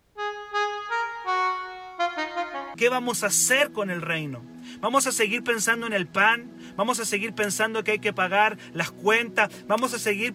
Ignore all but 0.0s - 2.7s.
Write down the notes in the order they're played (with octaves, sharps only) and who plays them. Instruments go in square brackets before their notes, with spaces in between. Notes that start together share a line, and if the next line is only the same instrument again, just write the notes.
[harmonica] G#4
G#4
A#4
F#4
F4
D#4
F4
C#4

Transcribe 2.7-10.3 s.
¿Qué vamos a hacer con el reino? ¿Vamos a seguir pensando en el pan? Vamos a seguir pensando que hay que pagar las cuentas. Vamos a seguir